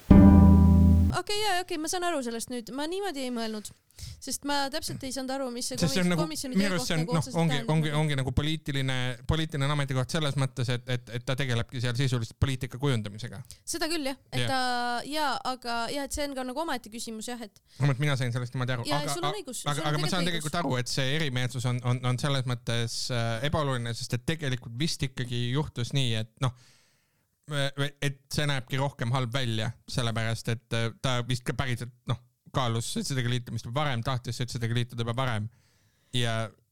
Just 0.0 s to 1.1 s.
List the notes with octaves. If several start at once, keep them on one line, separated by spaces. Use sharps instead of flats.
E2 G3 D4